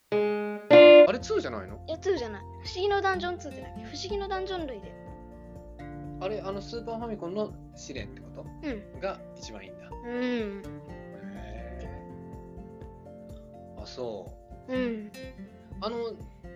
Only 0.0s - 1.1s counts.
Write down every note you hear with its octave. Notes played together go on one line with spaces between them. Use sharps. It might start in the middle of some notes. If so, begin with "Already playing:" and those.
G#3
D4 F4